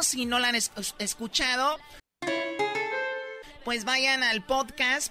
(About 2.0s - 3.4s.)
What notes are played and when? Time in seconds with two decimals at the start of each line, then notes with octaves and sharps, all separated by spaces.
2.22 F4
2.27 E4 C#5
2.59 G#4
2.75 A4
2.91 C5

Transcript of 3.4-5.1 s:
pues vayan al podcast.